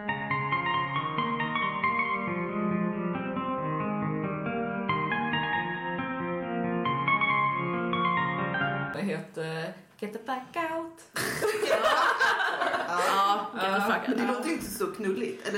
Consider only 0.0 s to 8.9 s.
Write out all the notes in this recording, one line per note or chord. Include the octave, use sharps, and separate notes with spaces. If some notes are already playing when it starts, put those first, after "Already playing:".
Already playing: G#3
C#3 A#5
C#3 C6
F3 C6
A#5
C#3 C6
D#3 C#6
A#3 C6
D#3 A#5
C#6
G3 C6
A#3 C6
C#6
G3 C6
F3
G#3
F3
G3
C4
C4
D#3
G#3
D#3
G3
A#3
G3
D#3 C6
A#3 G#5
D#3 A#5
G#5
F3 A#5
C4
C4
F3
A#3
F3
C#3 C6
G#3 C#6
C#6
C#3 C6
F3
A#3
F3 C#6
C6
C#3 A#5
G3
G5
C#3 F5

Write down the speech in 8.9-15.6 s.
heter Get the fuck out. Ja, get the fuck Men det out. låter ju inte så knulligt. Eller